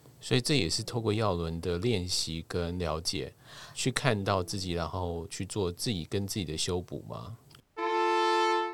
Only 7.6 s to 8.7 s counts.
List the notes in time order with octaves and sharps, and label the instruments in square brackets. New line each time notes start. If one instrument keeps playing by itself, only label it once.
[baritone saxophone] F4 [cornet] A4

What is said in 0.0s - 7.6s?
所以这也是透过药轮的练习跟了解，去看到自己，然后去做自己跟自己的修补吗？